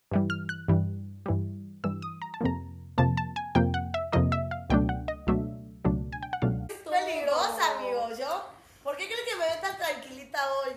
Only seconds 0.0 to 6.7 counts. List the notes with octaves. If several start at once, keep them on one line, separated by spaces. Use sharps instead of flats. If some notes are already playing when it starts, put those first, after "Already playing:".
G2 E3 G3
F6
F#6
G2 E3 G3
G2 E3 G3
G2 E3 G3 E6
D#6
A#5
A5
F2 C3 F3 A#3 A#5
F2 C3 F3 A#3 A5
A5
G#5
F2 C3 F3 A#3 G5
F#5
E5
F2 C3 F3 A#3 D#5
E5
F5
C#2 B2 F#3 A3 D4 G5
F#5
D#5
C#2 B2 F#3 A3 D4 E5
C#2 B2 F#3 A3 D4
G#5
G5
F#5
C#2 B2 F#3 A3 D4 F5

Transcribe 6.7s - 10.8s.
es peligrosa, amigos. Yo, ¿por qué crees que me ven tan tranquilita hoy?